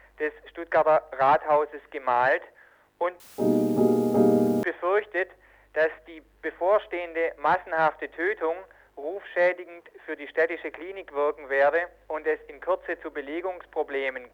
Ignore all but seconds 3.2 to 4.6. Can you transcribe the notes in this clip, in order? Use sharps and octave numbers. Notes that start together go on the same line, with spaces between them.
B2 G3 A#3 D#4 G#4
B2 G3 A#3 D#4 G#4
B2 G3 A#3 D#4 G#4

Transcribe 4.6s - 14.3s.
befürchtet, dass die bevorstehende massenhafte Tötung rufschädigend für die städtische Klinik wirken werde und es in Kürze zu Belegungsproblemen